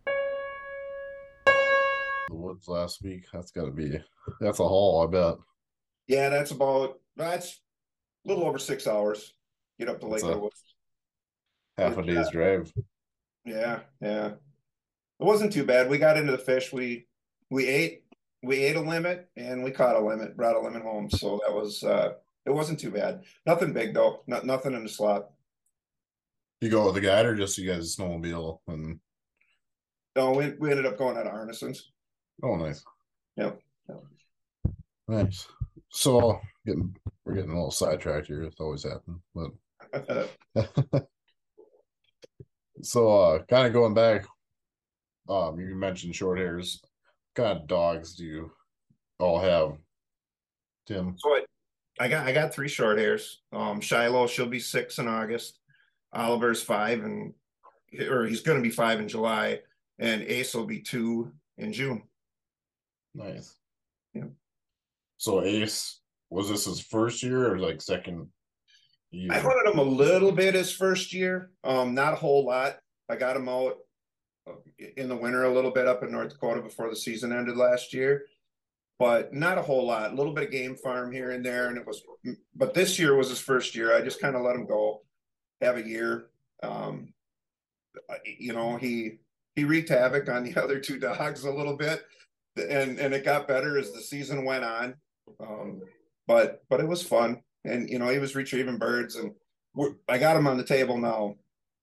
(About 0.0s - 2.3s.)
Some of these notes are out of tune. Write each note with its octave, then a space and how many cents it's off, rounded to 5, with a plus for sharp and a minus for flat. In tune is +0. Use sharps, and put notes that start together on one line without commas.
C#5 +0
C#5 -20